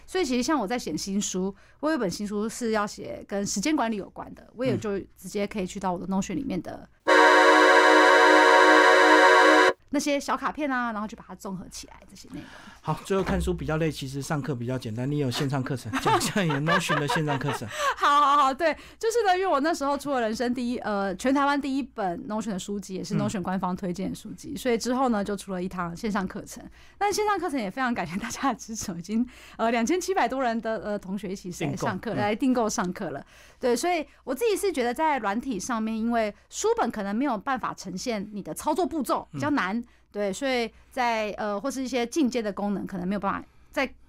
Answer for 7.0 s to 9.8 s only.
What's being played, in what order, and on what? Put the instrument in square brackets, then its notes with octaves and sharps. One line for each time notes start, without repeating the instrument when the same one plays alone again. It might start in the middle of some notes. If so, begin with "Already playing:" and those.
[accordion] D#4 F#4 A#4 C5 C#5 B5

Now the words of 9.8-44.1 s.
那些小卡片啊，然后就把它综合起来，这些内容。好，最后看书比较累，其实上课比较简单。你有线上课程，讲一下你的 Notion 的线上课程。好好好，对，就是呢，因为我那时候出了人生第一，呃，全台湾第一本 Notion 的书籍，也是 Notion 官方推荐的书籍，所以之后呢，就出了一堂线上课程。那线上课程也非常感谢大家的支持，已经呃 两千七百多人的呃同学一起来上课，来订购上课了。对，所以我自己是觉得在软体上面，因为书本可能没有办法呈现你的操作步骤，比较难。对，所以在呃或是一些进阶的功能，可能没有办法在